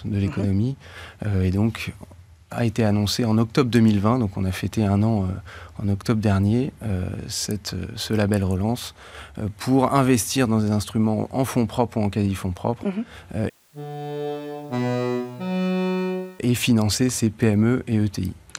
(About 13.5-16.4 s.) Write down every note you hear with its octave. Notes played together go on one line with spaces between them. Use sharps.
D3
B2
F#3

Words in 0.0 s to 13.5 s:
de l'économie. et donc, a été annoncé en octobre 2020, donc on a fêté un an euh, en octobre dernier, euh, cette, euh, ce label relance, pour investir dans des instruments en fonds propres ou en quasi-fonds propres mhm.